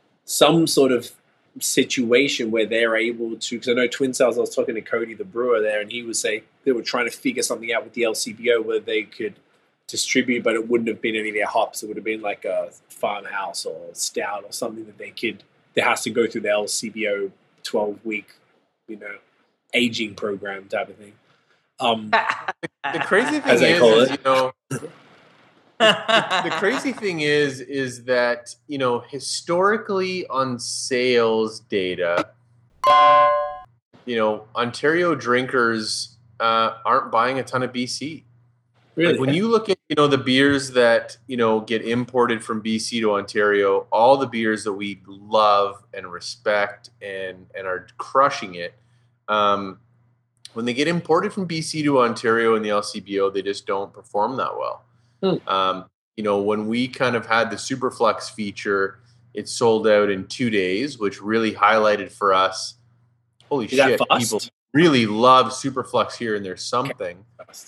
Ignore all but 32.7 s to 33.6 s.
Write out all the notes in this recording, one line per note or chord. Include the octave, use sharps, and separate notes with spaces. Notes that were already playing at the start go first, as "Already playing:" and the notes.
D5 F#5 C6